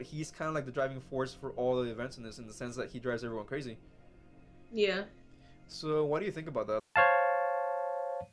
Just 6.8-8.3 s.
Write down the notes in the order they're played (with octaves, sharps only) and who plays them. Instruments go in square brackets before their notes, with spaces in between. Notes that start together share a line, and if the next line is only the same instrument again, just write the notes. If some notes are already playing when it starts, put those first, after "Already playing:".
[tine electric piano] C5 C#5 F5 A5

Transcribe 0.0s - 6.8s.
he's kind of like the driving force for all the events in this, in the sense that he drives everyone crazy. Yeah. So, what do you think about that?